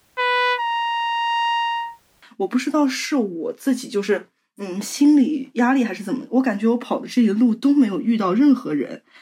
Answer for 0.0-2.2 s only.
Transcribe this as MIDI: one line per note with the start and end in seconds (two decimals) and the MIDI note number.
0.18 0.55 71
0.61 1.94 82